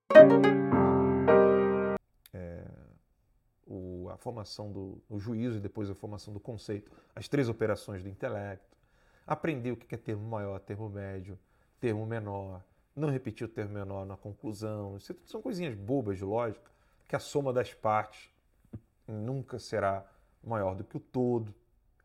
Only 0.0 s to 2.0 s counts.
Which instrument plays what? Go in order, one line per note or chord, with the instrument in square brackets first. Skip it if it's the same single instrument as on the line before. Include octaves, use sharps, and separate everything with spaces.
[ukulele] C#5
[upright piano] C#3 G3 C#4 [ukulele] D#4 D#5
[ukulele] A#4
G#4
[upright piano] F2 C3 G3
G3 C4 G4 A#4 D#5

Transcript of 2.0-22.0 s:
é, o, a formação do juízo e depois a formação do conceito, as três operações do intelecto, aprender o que é termo maior, termo médio, termo menor, não repetir o termo menor na conclusão. Isso são coisinhas bobas de lógica, que a soma das partes nunca será maior do que o todo,